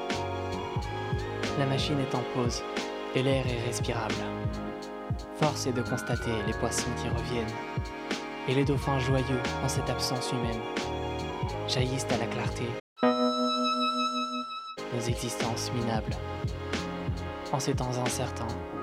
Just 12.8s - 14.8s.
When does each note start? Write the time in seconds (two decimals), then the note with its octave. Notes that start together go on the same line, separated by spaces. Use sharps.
13.03 B3 D#5 E6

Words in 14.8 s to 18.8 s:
nos existences minables. En ces temps incertains,